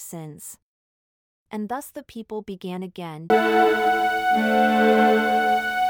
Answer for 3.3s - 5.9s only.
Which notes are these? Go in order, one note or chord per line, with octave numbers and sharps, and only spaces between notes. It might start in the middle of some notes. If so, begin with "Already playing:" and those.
Already playing: A3 E4 A4 F#5
A3 D4 A4 C5